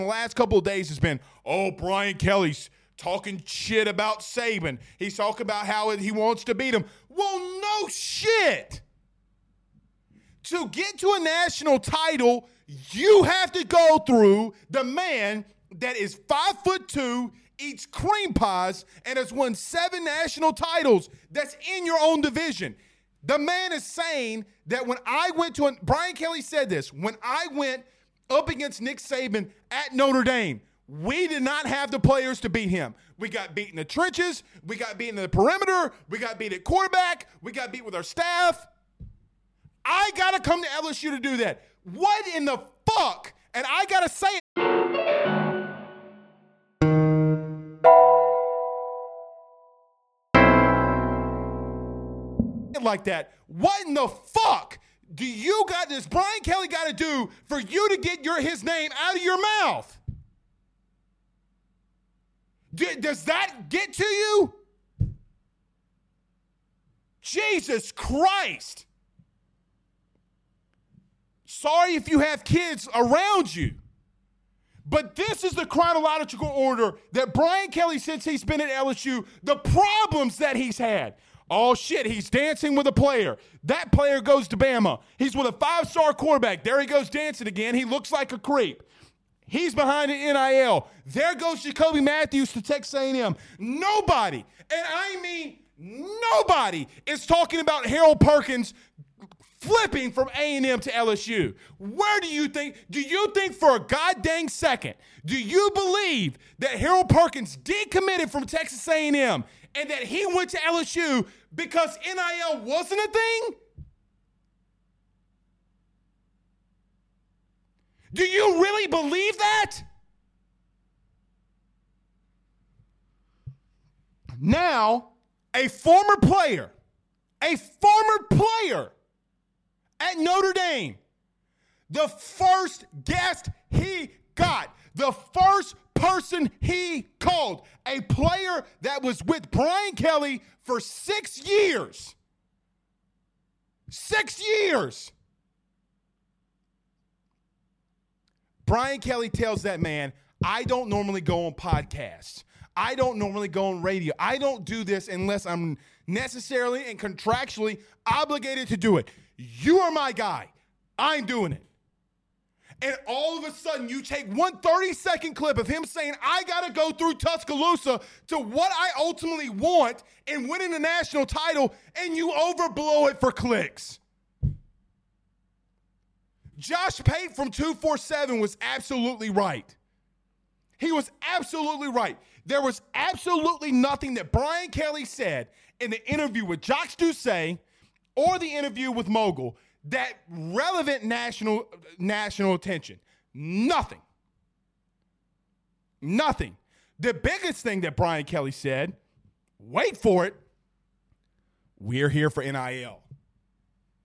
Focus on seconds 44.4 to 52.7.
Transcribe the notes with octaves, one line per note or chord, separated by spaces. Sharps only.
F4 F#4 A4 A#4 C#5
C#5 E5
G#4 C#5 D5 E5
D#2 G#2 F#4
D#3
B4 E5 F#5 G5 B5
B1 C4 C#4 E4 C5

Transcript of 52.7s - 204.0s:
it like that. What in the fuck do you got this Brian Kelly got to do for you to get your his name out of your mouth? does that get to you? Jesus Christ. Sorry if you have kids around you. But this is the chronological order that Brian Kelly, since he's been at LSU, the problems that he's had. Oh shit, he's dancing with a player. That player goes to Bama. He's with a five star quarterback. There he goes dancing again. He looks like a creep. He's behind an NIL. There goes Jacoby Mathews to Texas A&M. Nobody, and I mean nobody, is talking about Harold Perkins flipping from A&M to LSU. Where do you think, do you think for a goddamn second, do you believe that Harold Perkins decommitted from Texas A&M and that he went to LSU because NIL wasn't a thing? Do you really believe that? Now, a former player, a former player at Notre Dame, the first guest he got, the first person he called, a player that was with Brian Kelly for six years. Six years. Brian Kelly tells that man, I don't normally go on podcasts. I don't normally go on radio. I don't do this unless I'm necessarily and contractually obligated to do it. You are my guy. I'm doing it. And all of a sudden, you take one 30 second clip of him saying, I got to go through Tuscaloosa to what I ultimately want and winning the national title, and you overblow it for clicks. Josh Pate from 247 was absolutely right. He was absolutely right. There was absolutely nothing that Brian Kelly said in the interview with Jacques Doucet or the interview with Mogul that relevant national national attention. Nothing. Nothing. The biggest thing that Brian Kelly said, wait for it, we're here for NIL